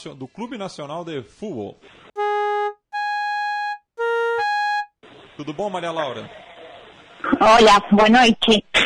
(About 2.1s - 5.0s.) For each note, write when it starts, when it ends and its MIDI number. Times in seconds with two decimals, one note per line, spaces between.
2.18 2.67 68
2.93 3.72 80
3.99 4.38 70
4.38 4.79 80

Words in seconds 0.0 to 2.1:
do Clube Nacional de Futebol.